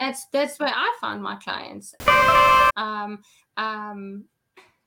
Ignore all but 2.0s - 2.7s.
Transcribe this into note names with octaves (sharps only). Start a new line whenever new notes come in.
C5 D5
E5
D5